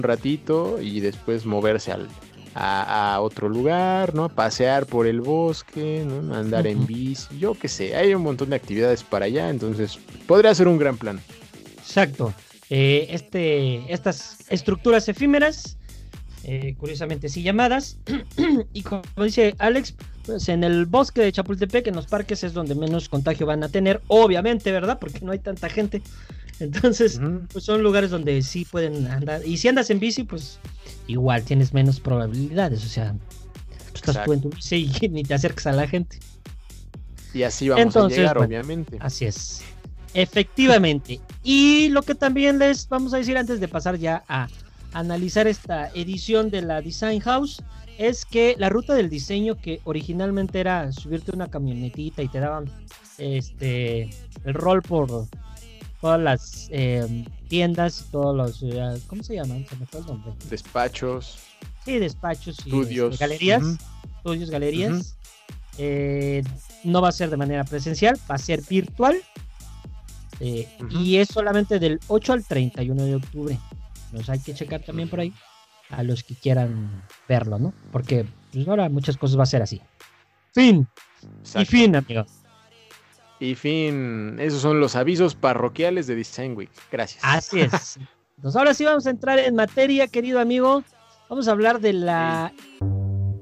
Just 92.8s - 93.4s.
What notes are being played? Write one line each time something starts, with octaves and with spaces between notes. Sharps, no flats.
G2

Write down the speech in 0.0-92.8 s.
ratito y después moverse al, a, a otro lugar, ¿no? Pasear por el bosque, ¿no? Andar en bici, yo qué sé. Hay un montón de actividades para allá, entonces podría ser un gran plan. Exacto. Eh, este, estas estructuras efímeras, eh, curiosamente sí llamadas, y como dice Alex, pues en el bosque de Chapultepec, en los parques es donde menos contagio van a tener, obviamente, ¿verdad? Porque no hay tanta gente. Entonces, pues son lugares donde sí pueden andar. Y si andas en bici, pues igual tienes menos probabilidades. O sea, tú estás tú en tu bici y ni te acercas a la gente. Y así vamos Entonces, a llegar, bueno, obviamente. Así es. Efectivamente. Y lo que también les vamos a decir antes de pasar ya a analizar esta edición de la Design House es que la ruta del diseño que originalmente era subirte una camionetita y te daban este el rol por todas las eh, tiendas todos los eh, ¿cómo se llaman? Se me fue el nombre. Despachos, Sí, despachos y estudios. este, galerías, ujú. estudios, galerías. Eh, no va a ser de manera presencial, va a ser virtual. Eh. Y es solamente del 8 al 31 de octubre. Nos hay que checar también por ahí a los que quieran verlo, ¿no? Porque pues ahora muchas cosas va a ser así. Fin. Y fin, amigo. Y fin, esos son los avisos parroquiales de Design Week. Gracias. Así es. Entonces ahora sí vamos a entrar en materia, querido amigo. Vamos a hablar de la